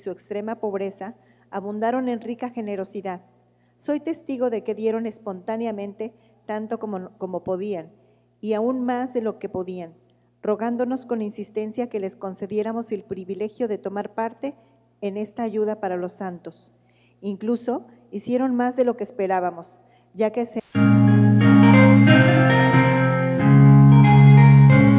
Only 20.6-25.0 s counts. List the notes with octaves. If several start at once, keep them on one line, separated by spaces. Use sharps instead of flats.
A#2 G#3 C#4 A#4
G#4
A#2 G#3 C#4 A#4
A#4
C5
C3 F3 C4 D#4
F4
A#4
C3 F3 C4
C#2 C#3 G#3
A#4
C#2 C#3 G#3 G#4
G#4
A#4
A#2 G#3 C#4 C5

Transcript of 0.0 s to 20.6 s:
su extrema pobreza abundaron en rica generosidad. Soy testigo de que dieron espontáneamente tanto como, como podían, y aún más de lo que podían, rogándonos con insistencia que les concediéramos el privilegio de tomar parte en esta ayuda para los santos. Incluso hicieron más de lo que esperábamos, ya que se